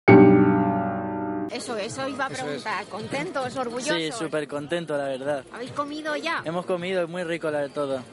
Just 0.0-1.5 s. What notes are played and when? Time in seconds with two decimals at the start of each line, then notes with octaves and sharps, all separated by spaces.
0.08 B1 G2 G4 C#7